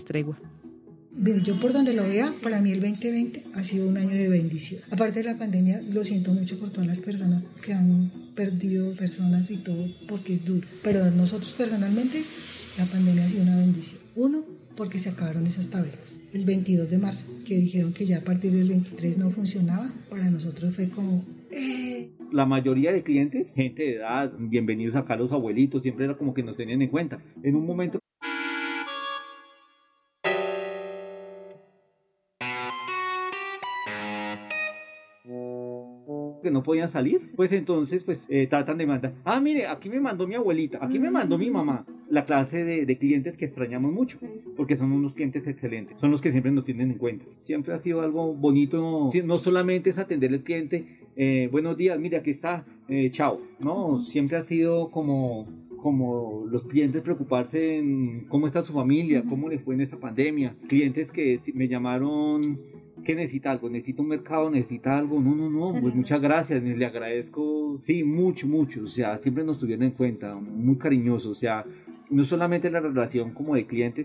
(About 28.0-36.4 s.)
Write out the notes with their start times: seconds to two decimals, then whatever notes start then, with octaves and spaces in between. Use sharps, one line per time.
28.22 C#4 D4 E4 A#4
28.86 C#5 C#6 D6
30.25 G2 F#3 D#5 E5 G5
32.41 B2
32.70 C6
32.88 F#4
33.33 G4
33.64 B5
33.87 G#2
34.51 D#5
35.27 B2
36.07 D3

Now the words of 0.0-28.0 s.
tregua yo por donde lo vea, para mí el 2020 ha sido un año de bendición. Aparte de la pandemia, lo siento mucho por todas las personas que han perdido personas y todo, porque es duro. Pero nosotros personalmente, la pandemia ha sido una bendición. Uno, porque se acabaron esas tabelas. El 22 de marzo, que dijeron que ya a partir del 23 no funcionaba, para nosotros fue como... Eh, la mayoría de clientes, gente de edad, bienvenidos acá los abuelitos, siempre era como que nos tenían en cuenta. En un momento